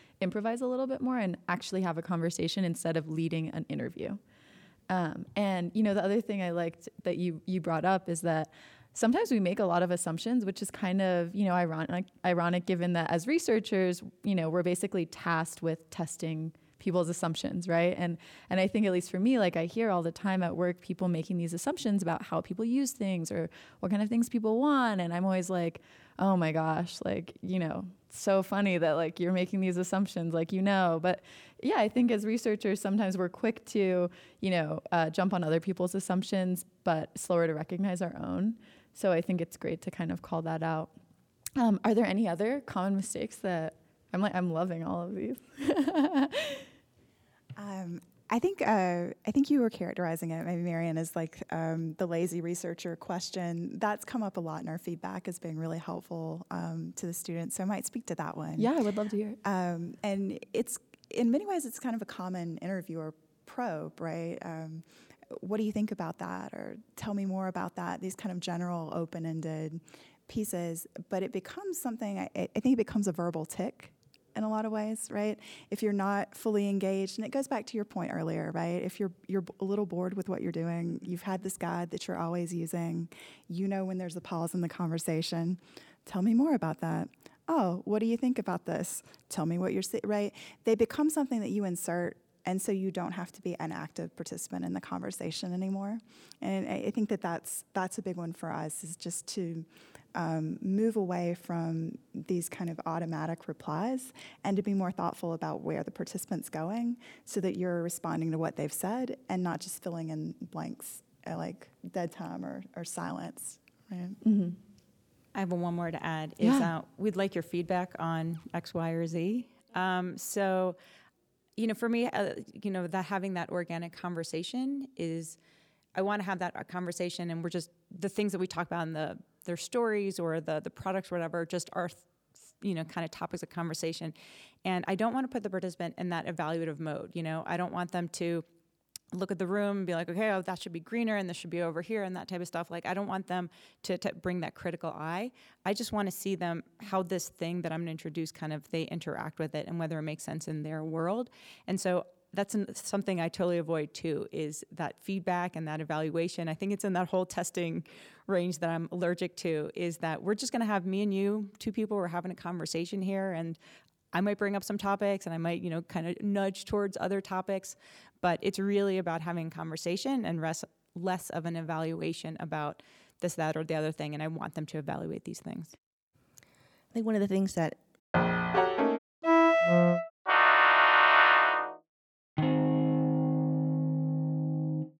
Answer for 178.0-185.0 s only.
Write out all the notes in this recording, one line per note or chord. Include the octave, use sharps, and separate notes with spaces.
A#1 F2 G5
F#4 G4 A4 C#5 F#5 A#5
A3 A#3 C#4 D#4
E4 E5
F3
E3 A3 D4 D#4 F4 F#4
D#3 C4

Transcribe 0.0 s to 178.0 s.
improvise a little bit more and actually have a conversation instead of leading an interview um, and you know, the other thing I liked that you you brought up is that sometimes we make a lot of assumptions, which is kind of you know ironic, ironic given that as researchers, you know, we're basically tasked with testing people's assumptions, right? And and I think at least for me, like I hear all the time at work people making these assumptions about how people use things or what kind of things people want, and I'm always like, oh my gosh, like you know, so funny that like you're making these assumptions like you know but yeah i think as researchers sometimes we're quick to you know uh, jump on other people's assumptions but slower to recognize our own. So i think it's great to kind of call that out. Um, are there any other common mistakes that i'm like i'm loving all of these. Um, I think uh, I think you were characterizing it, maybe Marianne, as like um, the lazy researcher question. That's come up a lot in our feedback as being really helpful um, to the students. So I might speak to that one. Yeah, I would love to hear. Um, and it's in many ways it's kind of a common interviewer probe, right? Um, what do you think about that, or tell me more about that? These kind of general, open-ended pieces, but it becomes something. I, I think it becomes a verbal tick in a lot of ways, right? If you're not fully engaged, and it goes back to your point earlier, right? If you're you're a little bored with what you're doing, you've had this guide that you're always using, you know when there's a pause in the conversation. Tell me more about that. Oh, what do you think about this? Tell me what you're right. They become something that you insert and so you don't have to be an active participant in the conversation anymore. And I think that that's that's a big one for us is just to um, move away from these kind of automatic replies and to be more thoughtful about where the participant's going, so that you're responding to what they've said and not just filling in blanks uh, like dead time or, or silence. Right. Mm-hmm. I have one more to add. Is yeah. uh, we'd like your feedback on X, Y, or Z. Um, so you know, for me, uh, you know, that having that organic conversation is, I want to have that conversation, and we're just the things that we talk about in the their stories or the the products or whatever, just are, you know, kind of topics of conversation, and I don't want to put the participant in that evaluative mode. You know, I don't want them to look at the room and be like, okay, oh, that should be greener and this should be over here and that type of stuff. Like, I don't want them to, to bring that critical eye. I just want to see them how this thing that I'm going to introduce kind of they interact with it and whether it makes sense in their world. And so that's an, something I totally avoid too is that feedback and that evaluation. I think it's in that whole testing range that I'm allergic to is that we're just going to have me and you, two people, we're having a conversation here and I might bring up some topics and I might, you know, kind of nudge towards other topics, but it's really about having conversation and res- less of an evaluation about this, that, or the other thing. And I want them to evaluate these things. I think one of the things that